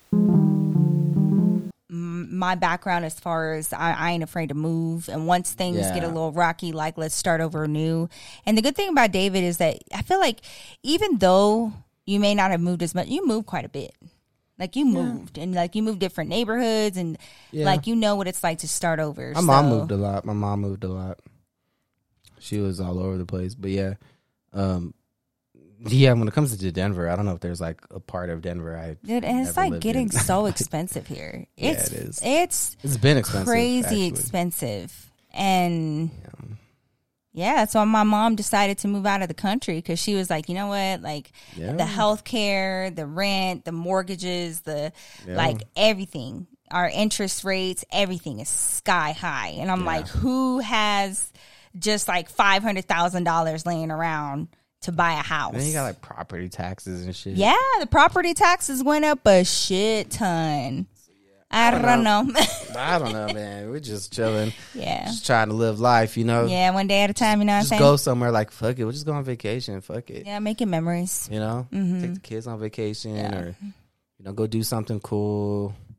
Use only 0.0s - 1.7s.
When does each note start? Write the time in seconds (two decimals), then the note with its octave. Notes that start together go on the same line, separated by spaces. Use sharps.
0.13 F3 G#3
0.29 F3
0.34 D#3 G3
0.75 D3 F3
1.16 D#3 G3
1.32 G3
1.38 F3 G#3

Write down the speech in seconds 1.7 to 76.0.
my background as far as I, I ain't afraid to move. And once things get a little rocky, like let's start over new And the good thing about David is that I feel like even though you may not have moved as much, you moved quite a bit. Like you moved and like you moved different neighborhoods and Yeah. like you know what it's like to start over. My mom moved a lot. My mom moved a lot. She was all over the place. But yeah. Um yeah, when it comes to Denver, I don't know if there's like a part of Denver I Dude, and it's like getting in. so expensive here. Yeah, It's it is. it's It's been expensive. crazy actually. expensive. And Yeah. yeah, so my mom decided to move out of the country because she was like, you know what, like Yeah. the health care, the rent, the mortgages, the Yeah. like everything, our interest rates, everything is sky high. And I'm Yeah. like, who has just like five hundred thousand dollars laying around to buy a house. Then you got like property taxes and shit. yeah, the property taxes went up a shit ton. I don't know. I don't know, man. We're just chilling, yeah. just trying to live life, you know. Yeah, one day at a time, you know what I'm Just saying? go somewhere like fuck it. We'll just go on vacation. Fuck it. Yeah, making memories. You know, Mm-hmm. take the kids on vacation or you know go do something cool.